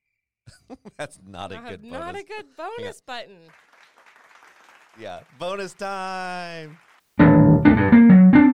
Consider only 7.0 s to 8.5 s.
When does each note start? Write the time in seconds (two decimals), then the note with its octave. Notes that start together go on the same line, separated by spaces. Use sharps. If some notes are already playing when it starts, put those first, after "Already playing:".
7.19 D#1 A1 E3 D4
7.65 B1 A3 D4
7.76 G2
7.92 A#3
8.09 F#3
8.33 C4 D4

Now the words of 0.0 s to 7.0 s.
that's not a Not- good bonus not a good bonus button. yeah bonus time